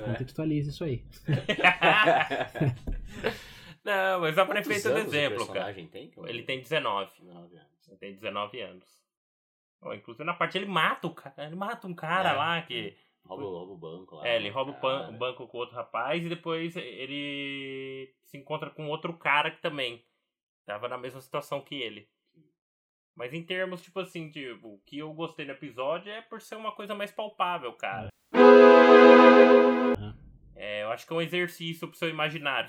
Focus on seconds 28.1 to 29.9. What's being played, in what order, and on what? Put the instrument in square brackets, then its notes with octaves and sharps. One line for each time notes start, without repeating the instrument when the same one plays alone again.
[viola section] B3 E4 G#4 B4 C5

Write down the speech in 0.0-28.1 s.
Contextualiza isso aí. Não, mas só pra efeito do exemplo, cara. tem? Que Ele tem 19. 19 anos. Ele tem 19 anos. Inclusive na parte ele mata o cara. Ele mata um cara É, lá que. Rouba, rouba o banco lá. É, ele rouba cara. o banco com outro rapaz e depois ele se encontra com outro cara que também tava na mesma situação que ele. Mas em termos, tipo assim, tipo, o que eu gostei no episódio é por ser uma coisa mais palpável, cara.